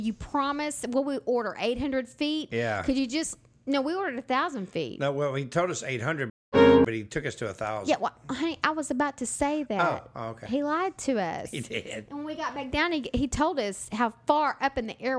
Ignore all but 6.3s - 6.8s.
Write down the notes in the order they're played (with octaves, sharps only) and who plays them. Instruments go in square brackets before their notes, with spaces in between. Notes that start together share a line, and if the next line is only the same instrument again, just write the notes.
[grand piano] F2 C#3 G#3 C4 [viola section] A#4 C#5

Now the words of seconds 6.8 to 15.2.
but he took us to a thousand. Yeah, well, honey, I was about to say that. Oh, okay. He lied to us. He did. And when we got back down, he, he told us how far up in the air